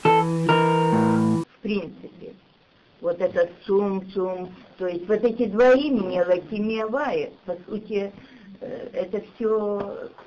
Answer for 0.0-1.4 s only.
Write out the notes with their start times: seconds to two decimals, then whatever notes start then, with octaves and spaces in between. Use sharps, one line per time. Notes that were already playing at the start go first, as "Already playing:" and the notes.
0.05 E3 A4
0.49 E3 A#4
0.92 A2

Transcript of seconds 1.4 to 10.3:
принципе? Вот этот цум-цум, то есть вот эти два имени, Лаким и Авая, по сути, э, это все